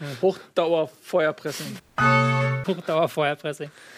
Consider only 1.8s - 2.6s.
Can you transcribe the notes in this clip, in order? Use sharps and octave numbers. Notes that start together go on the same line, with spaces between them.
C3 A#3 A4 C#5 D#6 F#6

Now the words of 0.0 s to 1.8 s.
Hochdauer-Feuerpressing.